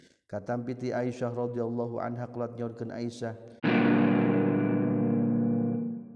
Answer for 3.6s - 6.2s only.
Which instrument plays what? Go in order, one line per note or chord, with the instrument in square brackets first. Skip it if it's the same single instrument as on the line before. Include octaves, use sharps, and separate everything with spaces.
[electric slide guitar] A#2 D3 E3 F#3 G3 A#3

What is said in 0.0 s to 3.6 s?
Katampiti Aisyah radhiyallahu anha qalat nyaurkeun Aisyah